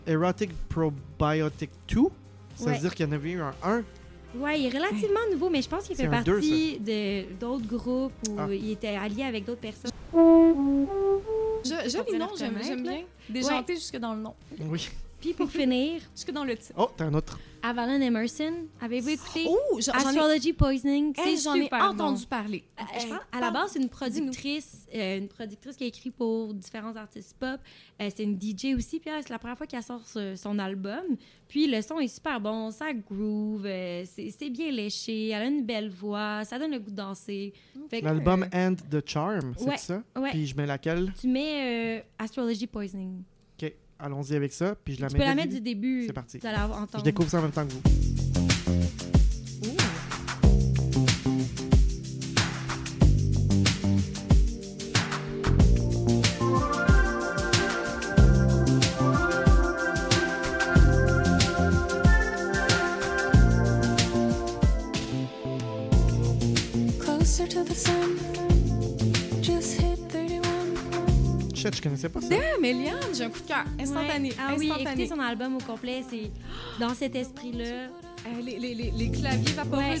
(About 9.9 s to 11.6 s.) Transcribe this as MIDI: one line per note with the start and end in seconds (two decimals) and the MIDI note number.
10.14 10.53 64
10.54 10.86 61
10.86 11.14 67
11.25 11.56 69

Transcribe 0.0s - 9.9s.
Erotic Probiotic 2. Ça Ouais. veut dire qu'il y en avait eu un 1. Ouais, il est relativement nouveau, mais je pense qu'il fait partie de d'autres groupes où Ah. il était allié avec d'autres personnes.